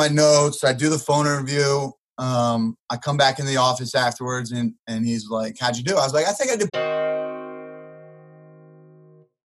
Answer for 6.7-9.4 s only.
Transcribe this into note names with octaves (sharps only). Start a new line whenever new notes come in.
D#3 C4 F#4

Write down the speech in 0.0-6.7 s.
my notes. I do the phone interview. Um, I come back in the office afterwards and, and he's like, how'd you do? I was like, I think I did